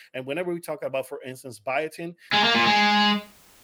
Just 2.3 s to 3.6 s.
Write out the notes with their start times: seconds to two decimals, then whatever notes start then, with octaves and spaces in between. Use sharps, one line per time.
2.33 G#3
2.44 A#3
2.55 A#2
2.65 G#3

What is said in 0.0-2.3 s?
And whenever we talk about for instance biotin